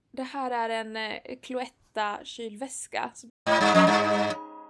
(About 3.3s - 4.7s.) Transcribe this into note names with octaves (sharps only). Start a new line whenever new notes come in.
G#2
G2
F2
G2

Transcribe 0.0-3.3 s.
Det här är en eh, Cloetta kylväska som